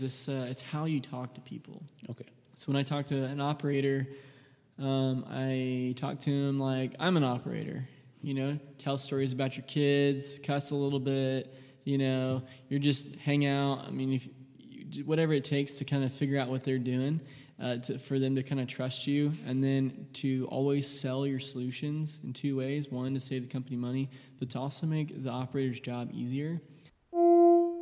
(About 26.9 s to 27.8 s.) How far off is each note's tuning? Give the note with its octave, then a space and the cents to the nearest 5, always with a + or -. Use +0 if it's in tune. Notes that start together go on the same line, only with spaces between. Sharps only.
F4 -30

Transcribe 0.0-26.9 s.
this uh, it's how you talk to people. Okay. So when I talk to an operator, um, I talk to him like I'm an operator. You know, tell stories about your kids, cuss a little bit. You know, you're just hang out. I mean, if you, whatever it takes to kind of figure out what they're doing. uh, to, for them to kind of trust you, and then to always sell your solutions in two ways: one to save the company money, but to also make the operator's job easier.